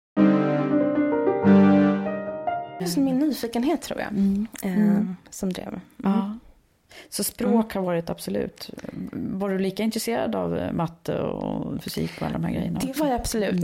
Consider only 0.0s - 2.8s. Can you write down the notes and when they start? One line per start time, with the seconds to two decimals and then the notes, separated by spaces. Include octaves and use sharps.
0.17 D3 G3 C4 D#4
0.71 D4
0.80 C4
0.95 D4
1.12 A#4
1.27 G4
1.43 G2 D3 G3 D4 G4 A#4
2.06 D#5
2.27 D#5
2.47 F5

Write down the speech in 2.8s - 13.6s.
just uh. min nyfikenhet tror jag. Mm. mm. Som drev. Ja. Så språk mm. har varit absolut. Var du lika intresserad av eh, matte och fysik och alla de här grejerna? Det var jag absolut, mm.